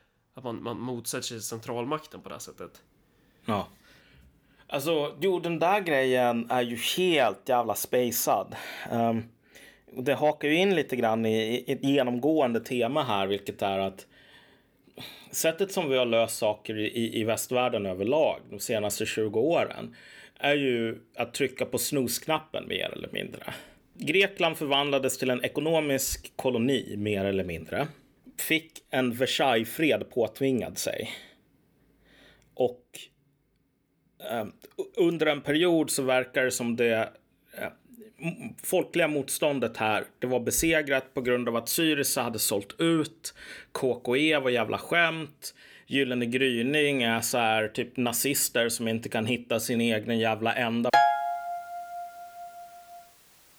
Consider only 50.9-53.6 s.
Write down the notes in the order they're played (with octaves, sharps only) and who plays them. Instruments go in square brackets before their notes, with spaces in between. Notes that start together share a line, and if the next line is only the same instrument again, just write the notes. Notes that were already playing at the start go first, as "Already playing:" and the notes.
[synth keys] F5 [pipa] G#5